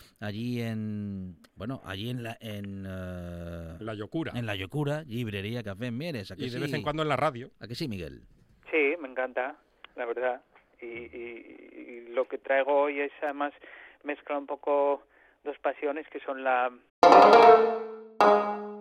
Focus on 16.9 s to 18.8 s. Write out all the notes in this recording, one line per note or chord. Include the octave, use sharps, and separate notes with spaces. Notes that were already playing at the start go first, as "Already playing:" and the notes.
F3
G3
G#3
A#3
A3
G#3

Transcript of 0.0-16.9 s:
allí en, bueno, allí en la, en, eh, La Yocura. en la Yocura, librería Café en Mieres. ¿a que Y de sí? vez en cuando en la radio. ¿A que sí, Miguel? Sí, me encanta, la verdad. Y, y- y lo que traigo hoy es además mezcla un poco dos pasiones que son la,